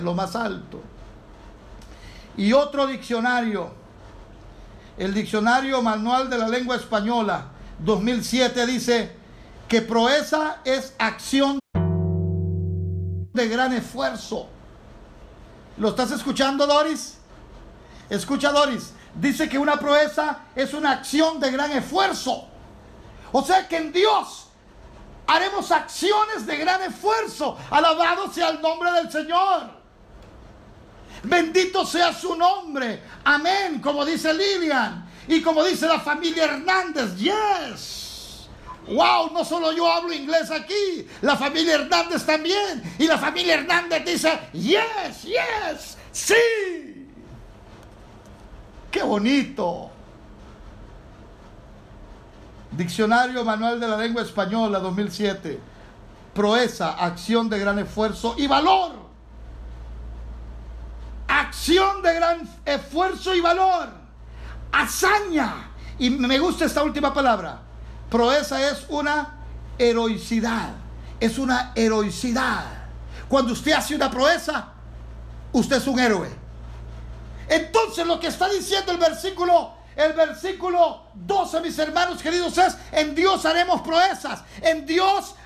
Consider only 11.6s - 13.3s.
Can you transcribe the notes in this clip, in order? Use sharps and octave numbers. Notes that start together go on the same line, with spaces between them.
F#2 E3 F#3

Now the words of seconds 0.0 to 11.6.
lo más alto. Y otro diccionario, el diccionario manual de la lengua española 2007 dice que proeza es acción